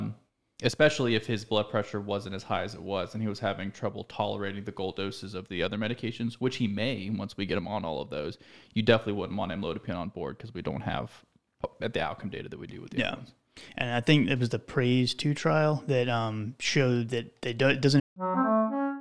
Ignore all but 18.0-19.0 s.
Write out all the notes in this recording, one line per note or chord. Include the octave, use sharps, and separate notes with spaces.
F#3
C4
A3
C#4